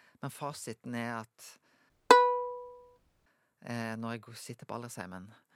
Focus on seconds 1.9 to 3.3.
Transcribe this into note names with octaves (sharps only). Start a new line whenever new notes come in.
B4